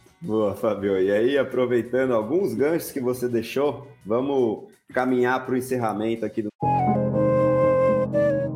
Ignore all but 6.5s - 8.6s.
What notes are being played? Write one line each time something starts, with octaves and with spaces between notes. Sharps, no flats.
F1 G#5
F#5
G#3
C5
D#2 C5
D#3
F1
G#3
D#2 D5
C#5
D#3